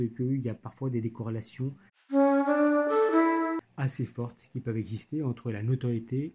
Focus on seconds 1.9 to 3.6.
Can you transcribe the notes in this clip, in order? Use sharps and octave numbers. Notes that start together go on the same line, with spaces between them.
C#4
D4
A4
E4